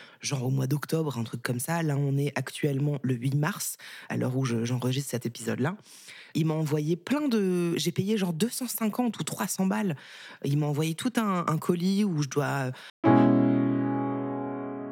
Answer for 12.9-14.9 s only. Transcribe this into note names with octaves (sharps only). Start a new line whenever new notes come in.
B2 G#3 C#4 E4